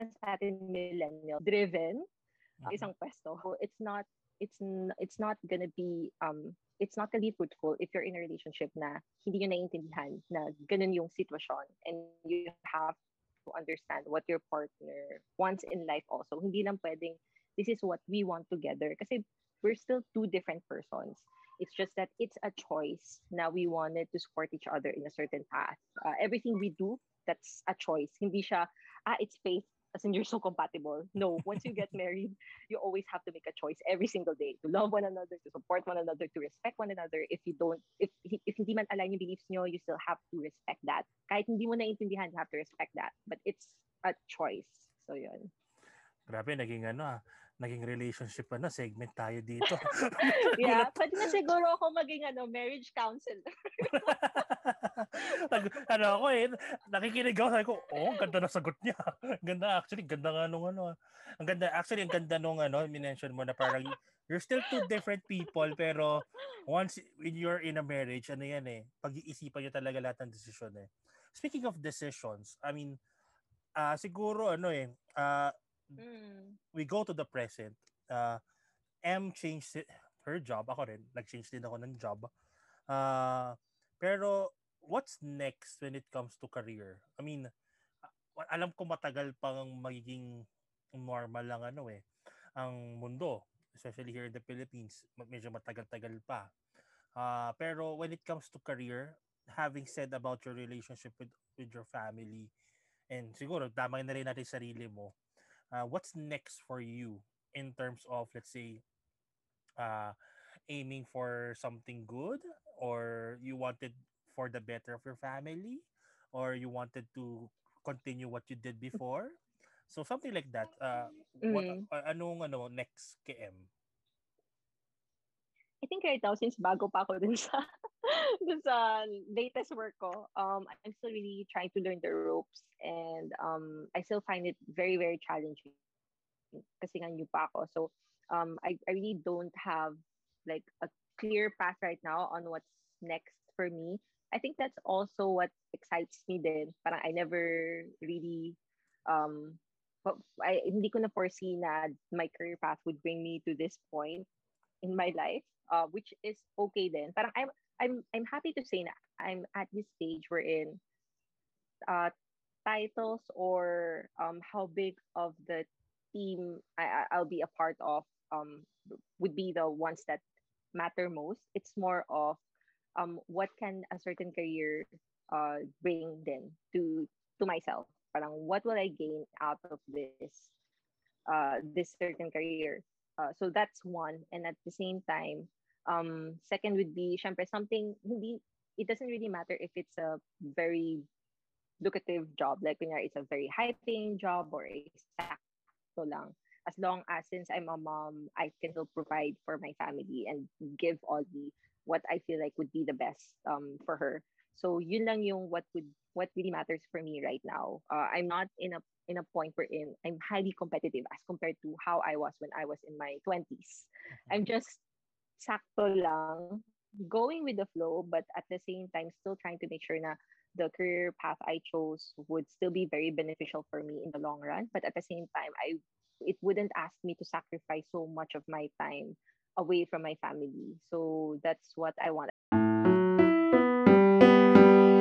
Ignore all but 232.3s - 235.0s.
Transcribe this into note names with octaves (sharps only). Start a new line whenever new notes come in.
A2
F#3
E4
B3
G3
B3
G3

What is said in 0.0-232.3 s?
sa millennial driven uh-huh. isang pwesto. It's not it's it's not gonna be um it's not gonna be fruitful if you're in a relationship na hindi nyo naiintindihan na ganun yung sitwasyon and you have to understand what your partner wants in life also. Hindi lang pwedeng this is what we want together kasi we're still two different persons. It's just that it's a choice. Now we wanted to support each other in a certain path. Uh, everything we do, that's a choice. Hindi siya, ah, it's faith as in you're so compatible. No, once you get married, you always have to make a choice every single day to love one another, to support one another, to respect one another. If you don't, if if hindi man align yung beliefs nyo, you still have to respect that. Kahit hindi mo naintindihan, you have to respect that. But it's a choice. So yun. Grabe, naging ano ah, naging relationship ano, segment tayo dito. yeah, pwede na siguro ako maging ano, marriage counselor. ano ako eh, nakikinig ako, sabi ko, oh, ganda na sagot niya. ganda actually, ganda nga nung ano. Ah. Ang ganda, actually, ang ganda nung ano, minention mo na parang you're still two different people, pero once when you're in a marriage, ano yan eh, pag-iisipan niyo talaga lahat ng desisyon eh. Speaking of decisions, I mean, uh, siguro ano eh, uh, mm. we go to the present. Uh, M changed her job. Ako rin, nag-change din ako ng job. Uh, pero what's next when it comes to career? I mean, alam ko matagal pang magiging normal lang ano eh, ang mundo, especially here in the Philippines, medyo matagal-tagal pa. Uh, pero when it comes to career, having said about your relationship with with your family, and siguro tama na rin natin sarili mo, uh, what's next for you in terms of, let's say, uh, aiming for something good? Or you wanted for the better of your family? Or you wanted to continue what you did before? So something like that. Uh mm. what uh, anong ano next KM I think right now since bago pa ako dun sa dun sa latest work ko um I'm still really trying to learn the ropes and um I still find it very very challenging kasi nga new pa ako so um I, I really don't have like a clear path right now on what's next for me I think that's also what excites me then. Parang I never really um I hindi ko na foresee na my career path would bring me to this point in my life, uh, which is okay then. Parang I'm I'm I'm happy to say na I'm at this stage wherein uh titles or um how big of the team I I'll be a part of um would be the ones that matter most. It's more of um, what can a certain career uh, bring then to to myself? Parang what will I gain out of this uh, this certain career? Uh, so that's one. And at the same time, um, second would be syempre something hindi it doesn't really matter if it's a very lucrative job like when it's a very high paying job or a sakto lang as long as since I'm a mom I can still provide for my family and give all the what I feel like would be the best um, for her. So yun lang yung what would what really matters for me right now. Uh, I'm not in a in a point where in I'm highly competitive as compared to how I was when I was in my 20s. Mm-hmm. I'm just sakto lang going with the flow but at the same time still trying to make sure na the career path I chose would still be very beneficial for me in the long run but at the same time I it wouldn't ask me to sacrifice so much of my time away from my family. So that's what I want.